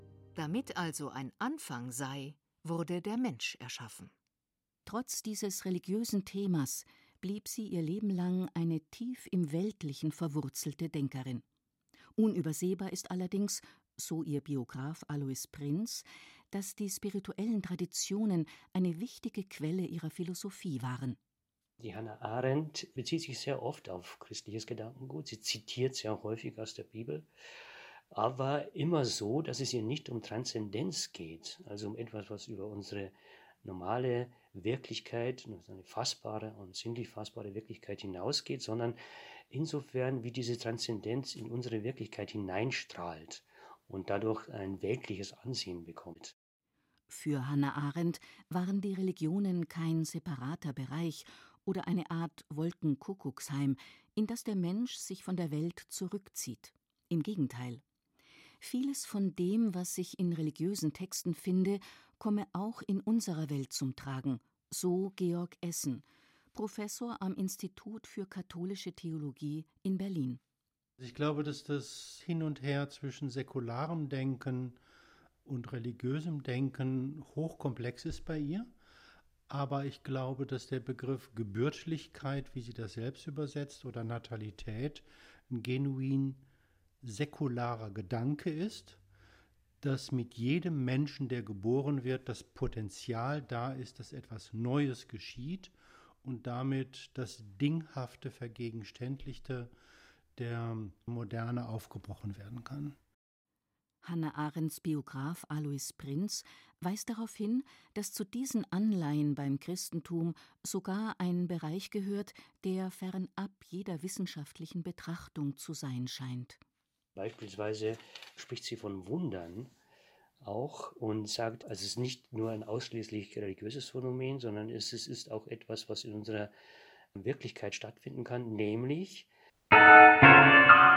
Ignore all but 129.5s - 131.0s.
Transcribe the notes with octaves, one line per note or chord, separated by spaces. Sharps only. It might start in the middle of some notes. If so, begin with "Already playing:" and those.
D#4 A4 D#5 F#5 A5
C#3 F4 A#4 C5 C#5
D5
F#4 C6 D#6 F6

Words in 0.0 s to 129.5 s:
Damit also ein Anfang sei, wurde der Mensch erschaffen. Trotz dieses religiösen Themas blieb sie ihr Leben lang eine tief im Weltlichen verwurzelte Denkerin. Unübersehbar ist allerdings, so ihr Biograf Alois Prinz, dass die spirituellen Traditionen eine wichtige Quelle ihrer Philosophie waren. Die Hannah Arendt bezieht sich sehr oft auf christliches Gedankengut. Sie zitiert sehr häufig aus der Bibel aber immer so, dass es ihr nicht um Transzendenz geht, also um etwas, was über unsere normale Wirklichkeit, eine fassbare und sinnlich fassbare Wirklichkeit hinausgeht, sondern insofern, wie diese Transzendenz in unsere Wirklichkeit hineinstrahlt und dadurch ein weltliches Ansehen bekommt. Für Hannah Arendt waren die Religionen kein separater Bereich oder eine Art Wolkenkuckucksheim, in das der Mensch sich von der Welt zurückzieht. Im Gegenteil. Vieles von dem, was sich in religiösen Texten finde, komme auch in unserer Welt zum Tragen, so Georg Essen, Professor am Institut für katholische Theologie in Berlin. Ich glaube, dass das Hin und Her zwischen säkularem Denken und religiösem Denken hochkomplex ist bei ihr. Aber ich glaube, dass der Begriff Gebürtlichkeit, wie sie das selbst übersetzt, oder Natalität ein genuin säkularer Gedanke ist, dass mit jedem Menschen, der geboren wird, das Potenzial da ist, dass etwas Neues geschieht und damit das Dinghafte, Vergegenständlichte der Moderne aufgebrochen werden kann. Hannah Arendts Biograf Alois Prinz weist darauf hin, dass zu diesen Anleihen beim Christentum sogar ein Bereich gehört, der fernab jeder wissenschaftlichen Betrachtung zu sein scheint. Beispielsweise spricht sie von Wundern auch und sagt, also es ist nicht nur ein ausschließlich religiöses Phänomen, sondern es ist auch etwas, was in unserer Wirklichkeit stattfinden kann, nämlich